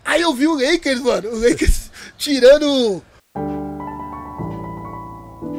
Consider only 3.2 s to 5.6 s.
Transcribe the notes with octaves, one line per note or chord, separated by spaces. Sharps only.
D2 D3 G3 G5
B5
A5
B5
C#6
B5
A1 A2 E3 G3 B5
B5
B5
B5
C#6
B5
E3 B3 D4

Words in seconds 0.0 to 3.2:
Aí eu vi o Lakers, mano, o Lakers tirando